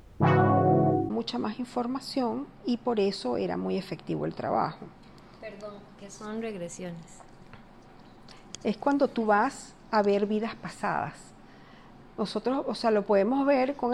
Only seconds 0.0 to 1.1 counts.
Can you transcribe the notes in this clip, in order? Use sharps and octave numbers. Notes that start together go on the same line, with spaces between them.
G#2 C#3 E3 F#4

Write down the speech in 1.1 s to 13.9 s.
mucha más información y por eso era muy efectivo el trabajo. Perdón, ¿qué son regresiones? Es cuando tú vas a ver vidas pasadas. Nosotros, o sea, lo podemos ver con